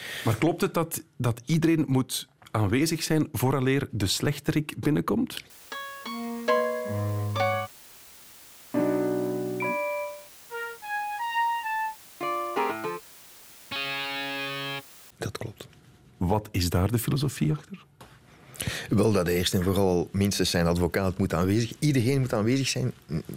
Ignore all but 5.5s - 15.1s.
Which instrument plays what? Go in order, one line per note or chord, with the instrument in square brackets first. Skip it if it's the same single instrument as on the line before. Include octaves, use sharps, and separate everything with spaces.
[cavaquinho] C#5
[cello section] A#3 [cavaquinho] C#6
[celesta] B4 D#5 G#6 [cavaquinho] C#5 B5 C6
[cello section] G#2
[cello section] C#5 [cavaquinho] F#5 D6
[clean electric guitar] B2 F#3 [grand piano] D4 D#4
[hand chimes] D5 B5 D7
[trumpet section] A#4
G#5
A#5
A5
[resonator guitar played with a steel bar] F4 D5
A3 C4 G4 G#4 A#4
A2
F3 A4
[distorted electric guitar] C#4 G#4